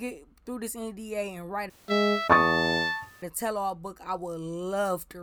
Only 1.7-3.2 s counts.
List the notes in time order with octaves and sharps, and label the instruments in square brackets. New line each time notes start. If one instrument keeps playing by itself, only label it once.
[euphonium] G#3 [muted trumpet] E5
[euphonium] E2 [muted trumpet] A5 [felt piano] C#6 D#6 A6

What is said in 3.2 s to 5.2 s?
a tell-all book, I would love to